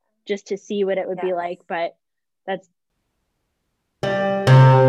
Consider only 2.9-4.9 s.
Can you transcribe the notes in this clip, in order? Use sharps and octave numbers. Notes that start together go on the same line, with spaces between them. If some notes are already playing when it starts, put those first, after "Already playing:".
G3
C3